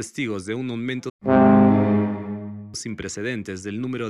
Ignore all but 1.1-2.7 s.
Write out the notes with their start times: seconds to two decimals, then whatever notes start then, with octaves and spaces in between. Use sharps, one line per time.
1.28 G#2 C3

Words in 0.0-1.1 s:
testigos de un aumento